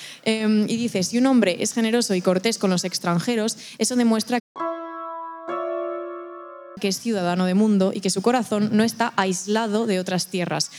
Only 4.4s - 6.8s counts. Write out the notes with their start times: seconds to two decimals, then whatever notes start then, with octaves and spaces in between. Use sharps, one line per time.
4.56 E4 C6 C#6
5.48 F4 C#5 D5 E5